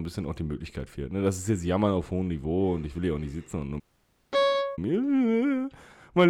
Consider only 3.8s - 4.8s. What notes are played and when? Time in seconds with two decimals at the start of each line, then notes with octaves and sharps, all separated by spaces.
4.33 C#5